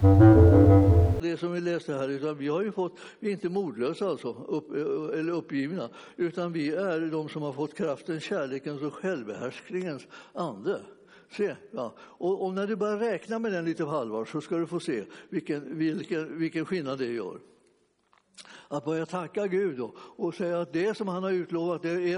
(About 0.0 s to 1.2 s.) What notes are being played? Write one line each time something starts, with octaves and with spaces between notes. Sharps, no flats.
G2
A2
F2
G2
G2
F2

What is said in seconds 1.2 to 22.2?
det som vi läste här. Utan vi har ju fått, vi är inte modlösa alltså, upp, eh, eller uppgivna, utan vi är de som har fått kraften, kärlekens och självbehärskningens ande. Se, ja. och, och, när du börjar räkna med den lite på allvar så ska du få se vilken, vilken, vilken skillnad det gör att börja tacka Gud då, och säga att det som han har utlovat det är